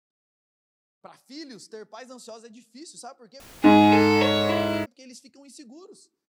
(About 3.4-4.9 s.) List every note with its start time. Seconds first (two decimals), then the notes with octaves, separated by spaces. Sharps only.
3.64 G#2 G#4
3.92 A4
4.21 C#5
4.50 E4